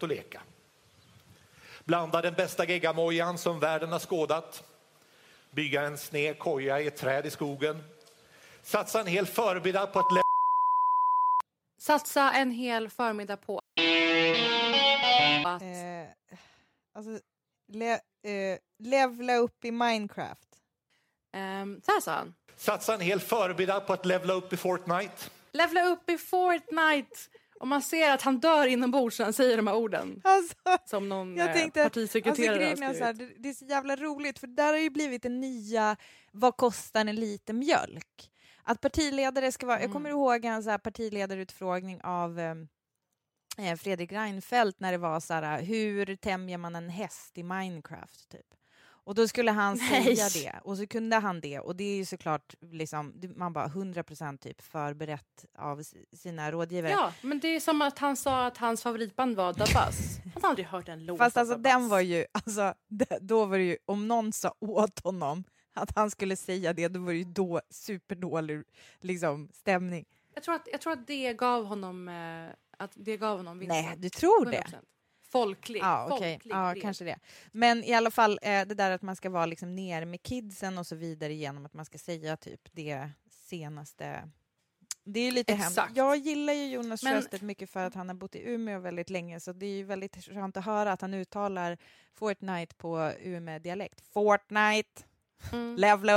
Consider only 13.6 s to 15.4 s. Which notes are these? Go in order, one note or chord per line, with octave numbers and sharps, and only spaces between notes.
E3
A#3
C#4
B3
D3